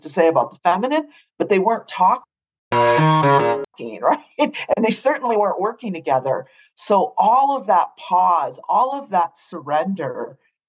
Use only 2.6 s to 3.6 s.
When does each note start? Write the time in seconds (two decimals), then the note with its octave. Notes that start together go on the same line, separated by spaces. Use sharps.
2.72 A#2
2.97 D#3
3.23 C#3
3.39 A#2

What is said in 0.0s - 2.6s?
to say about the feminine, but they weren't talking,